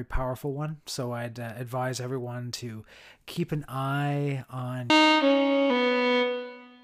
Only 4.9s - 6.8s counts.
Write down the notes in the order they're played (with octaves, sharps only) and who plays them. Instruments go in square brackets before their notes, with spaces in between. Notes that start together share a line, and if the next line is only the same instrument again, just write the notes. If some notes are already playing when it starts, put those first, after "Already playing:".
Already playing: [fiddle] D#4
C#4
B3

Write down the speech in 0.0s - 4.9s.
powerful one. So I'd uh, advise everyone to keep an eye on